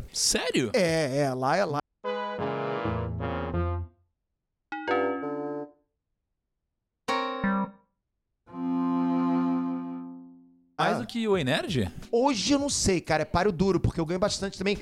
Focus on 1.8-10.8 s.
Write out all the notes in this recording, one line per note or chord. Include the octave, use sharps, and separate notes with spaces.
G#3 B4
A#2 C#3 E3 G#3
E2 A2
A#2 C#3 C4
F2 F3
D#4
G2 C#4 F4
D3
C4 A#4 C#5
G3
F3 C4